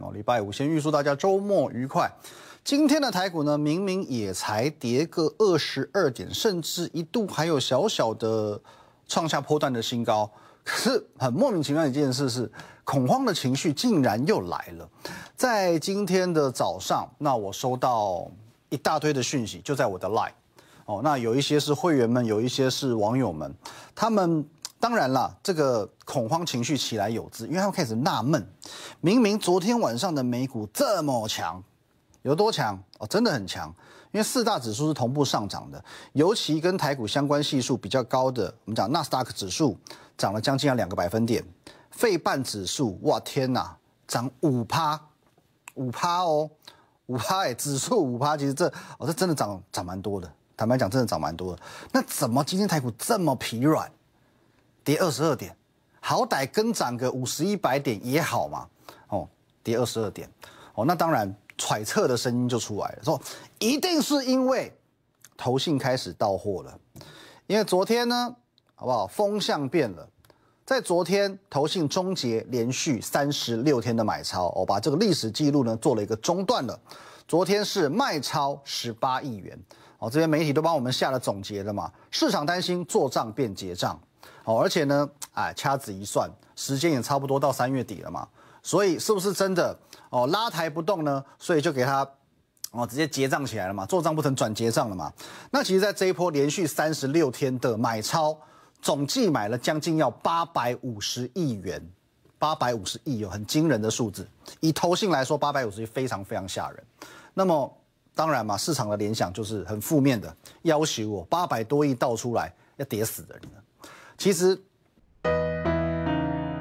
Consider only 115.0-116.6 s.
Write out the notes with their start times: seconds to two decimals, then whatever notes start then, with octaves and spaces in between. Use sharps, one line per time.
115.24 E2 B4 D#5
115.65 E2 E4
116.06 C#3 D#4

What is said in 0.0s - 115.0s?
哦，礼拜五先预祝大家周末愉快。今天的台股呢，明明也才跌个二十二点，甚至一度还有小小的创下波段的新高。可是很莫名其妙的一件事是，恐慌的情绪竟然又来了。在今天的早上，那我收到 一大堆的讯息，就在我的 Line。哦，那有一些是会员们，有一些是网友们，他们。当然了，这个恐慌情绪起来有之，因为他们开始纳闷：明明昨天晚上的美股这么强，有多强哦？真的很强，因为四大指数是同步上涨的，尤其跟台股相关系数比较高的，我们讲纳斯达克指数涨了将近要两个百分点，费半指数，哇天哪，涨五趴，五趴哦，五趴哎，指数五趴，其实这哦这真的涨涨蛮多的，坦白讲真的涨蛮多的。那怎么今天台股这么疲软？跌二十二点，好歹跟涨个五十一百点也好嘛。哦，跌二十二点，哦，那当然揣测的声音就出来了，说一定是因为投信开始到货了。因为昨天呢，好不好？风向变了，在昨天投信终结连续三十六天的买超，哦，把这个历史记录呢做了一个中断了。昨天是卖超十八亿元，哦，这些媒体都帮我们下了总结了嘛。市场担心做账变结账。哦，而且呢，哎，掐指一算，时间也差不多到三月底了嘛，所以是不是真的哦拉抬不动呢？所以就给他哦直接结账起来了嘛，做账不成转结账了嘛？那其实，在这一波连续三十六天的买超，总计买了将近要八百五十亿元，八百五十亿有很惊人的数字。以投信来说，八百五十亿非常非常吓人。那么当然嘛，市场的联想就是很负面的，要求我八百多亿倒出来要跌死人。其实，